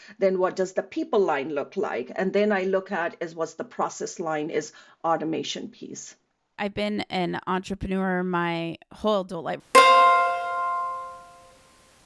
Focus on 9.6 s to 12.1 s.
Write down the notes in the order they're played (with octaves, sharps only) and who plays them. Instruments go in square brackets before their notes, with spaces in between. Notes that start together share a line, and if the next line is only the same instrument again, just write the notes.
[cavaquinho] C5 F5